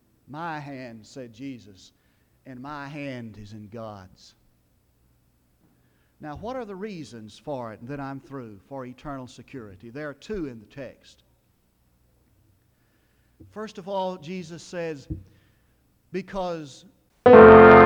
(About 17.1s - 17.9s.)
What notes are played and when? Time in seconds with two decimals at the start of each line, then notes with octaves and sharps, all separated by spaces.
17.26 B3
17.33 E2 C3 F3 A3 C4 F4